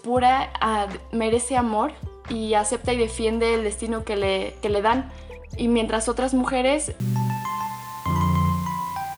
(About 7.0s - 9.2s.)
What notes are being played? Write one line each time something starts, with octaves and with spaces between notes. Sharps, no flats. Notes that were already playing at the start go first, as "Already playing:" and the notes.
Already playing: B2 G3
A5
A5
C6
A5
F2 D3 F3 C6
B5
C6
C6
B5
G5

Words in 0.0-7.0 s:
pura, merece amor y acepta y defiende el destino que le, que le dan. Y mientras otras mujeres